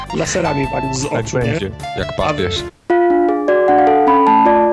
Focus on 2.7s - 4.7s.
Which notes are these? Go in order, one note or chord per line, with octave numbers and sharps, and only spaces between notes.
F4 F5
D4
G#4
F#4 D5
D4 F#5
F5
A4
C#4 B5
A3 A5
F4 D5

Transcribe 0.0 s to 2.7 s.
laserami walił z Tak oczu, nie? będzie. Jak papież.